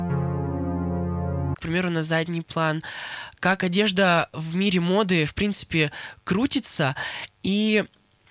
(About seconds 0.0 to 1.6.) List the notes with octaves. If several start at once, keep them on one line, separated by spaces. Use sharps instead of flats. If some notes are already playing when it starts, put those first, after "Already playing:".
Already playing: F2 F3
C#3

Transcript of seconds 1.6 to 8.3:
к примеру, на задний план, как одежда в мире моды, в принципе, крутится, и